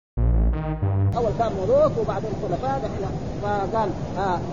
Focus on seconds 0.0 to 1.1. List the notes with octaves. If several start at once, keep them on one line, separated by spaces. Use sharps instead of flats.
A#1
A1
D#3
G2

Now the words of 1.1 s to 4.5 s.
أول كان ملوك وبعدين خلفاء فقال آه